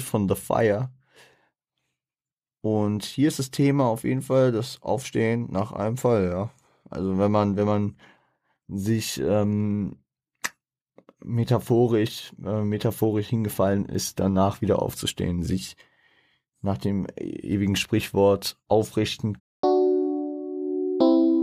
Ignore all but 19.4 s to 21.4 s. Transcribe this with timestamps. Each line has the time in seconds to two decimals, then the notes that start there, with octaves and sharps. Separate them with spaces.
19.63 D4 F#4
21.00 C4 E4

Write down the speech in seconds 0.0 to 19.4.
von The Fire. Und hier ist das Thema auf jeden Fall das Aufstehen nach einem Fall, ja. Also wenn man, wenn man sich ähm, metaphorisch, äh, metaphorisch hingefallen ist, danach wieder aufzustehen, sich nach dem ewigen Sprichwort aufrichten,